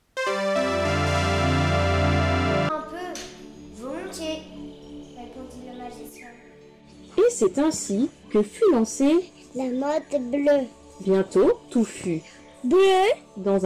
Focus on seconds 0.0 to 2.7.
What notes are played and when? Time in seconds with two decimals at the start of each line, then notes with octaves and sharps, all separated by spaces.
0.17 C5
0.26 G3 D5
0.55 F2 E5
0.85 D3 F5
1.06 F5
1.14 G3 E5
1.44 F2
1.73 F2
2.02 D3
2.31 F2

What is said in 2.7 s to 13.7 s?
un peu. Volontiers. Et c'est ainsi que fut lancée, La mode bleue. bientôt tout fut. Bleu, Dans